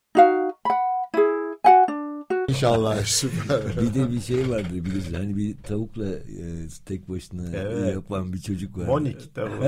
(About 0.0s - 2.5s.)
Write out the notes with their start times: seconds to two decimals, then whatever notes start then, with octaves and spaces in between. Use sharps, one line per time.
0.15 D#4 F#4 F5
0.65 F#5 B5
1.14 E4 G#4
1.64 F#4 F#5 G#5
1.88 D4
2.30 F#4